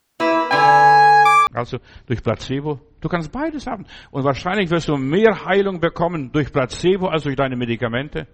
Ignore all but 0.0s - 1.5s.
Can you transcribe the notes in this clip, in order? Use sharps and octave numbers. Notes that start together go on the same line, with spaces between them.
A#3 E4 B4
D3 B4 G#5
D6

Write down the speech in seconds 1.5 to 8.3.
Also durch Placebo. Du kannst beides haben. Und wahrscheinlich wirst du mehr Heilung bekommen durch Placebo als durch deine Medikamente.